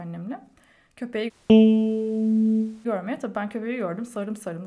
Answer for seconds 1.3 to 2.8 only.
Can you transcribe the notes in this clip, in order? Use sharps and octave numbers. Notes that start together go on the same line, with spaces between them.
A3